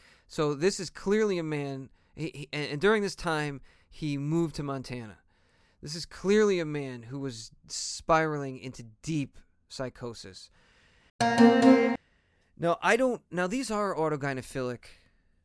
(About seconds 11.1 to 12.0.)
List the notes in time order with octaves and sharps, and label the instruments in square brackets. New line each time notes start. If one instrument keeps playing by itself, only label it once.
[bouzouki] A#3
[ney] A#3 [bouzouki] C4
[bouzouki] A#3 [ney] C4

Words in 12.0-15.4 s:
Now, I don't. Now these are autogynephilic